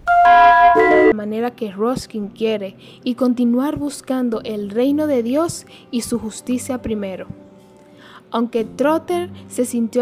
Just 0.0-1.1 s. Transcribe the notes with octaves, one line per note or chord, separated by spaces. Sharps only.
F5 F6
B5 C6 G#6
D#4 F#4 A4 B6
D#4 D#5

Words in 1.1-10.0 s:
manera que Ruskin quiere y continuar buscando el reino de Dios y su justicia primero. Aunque Trotter se sintió